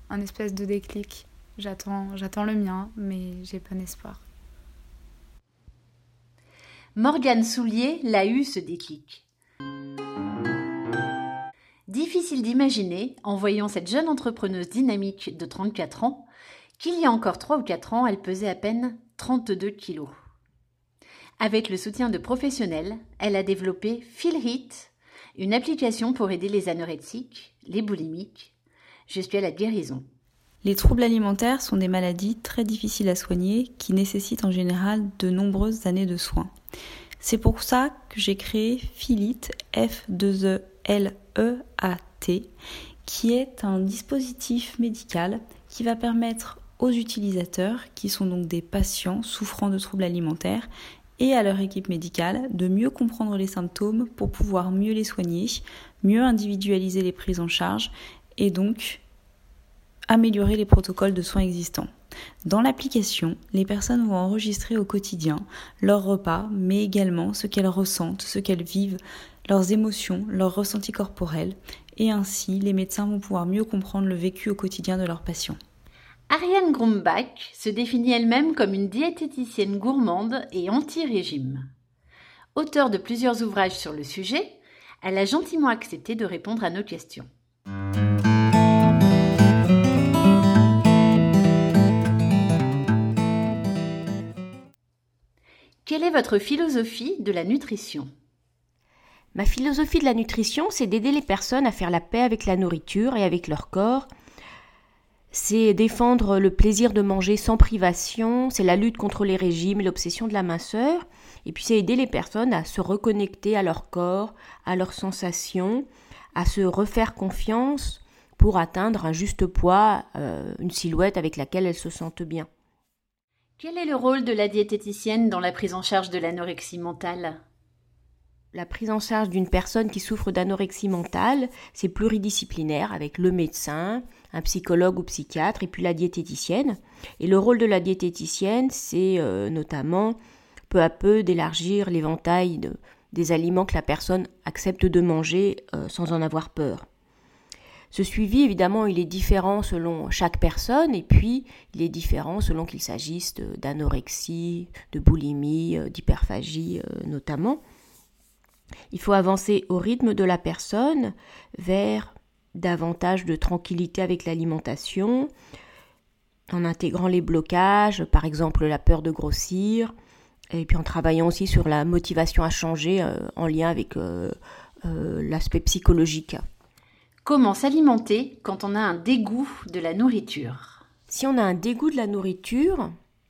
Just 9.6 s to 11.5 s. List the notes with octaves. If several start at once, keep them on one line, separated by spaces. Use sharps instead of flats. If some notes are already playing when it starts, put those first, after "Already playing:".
Already playing: C#3 C5
G#4
G2
G#2
A#2
C3 E4
A#2
C3 G5